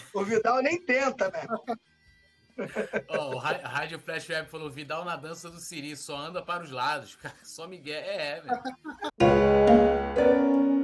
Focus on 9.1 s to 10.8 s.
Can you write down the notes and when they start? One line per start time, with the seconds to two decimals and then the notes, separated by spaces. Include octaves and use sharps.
9.21 C#2 G#3 F4 B4 C#5
9.68 A#3
10.16 B3 C#4 A#4 B4 D5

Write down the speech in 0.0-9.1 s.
O Vidal nem tenta, né? oh, o Rádio Flash Web falou: Vidal na dança do Siri, só anda para os lados. Só Miguel. É, é, velho.